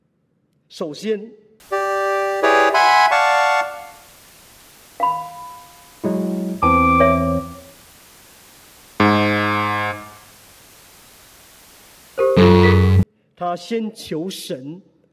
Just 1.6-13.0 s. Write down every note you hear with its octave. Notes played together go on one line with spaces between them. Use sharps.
G4 D5
E4 G4 G#4 B4 C#5 D5
E5 F#5 G#5 B5 C6
D5 F5 F#5 A5 C#6
F5 B5
F#3 G#3 E4
E2 E3 C4 A5 D6
C#5 E5
G#2
G4 A#4 C5
F#2 F4 A4
G#4 A#4 B6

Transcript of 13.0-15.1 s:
他先求神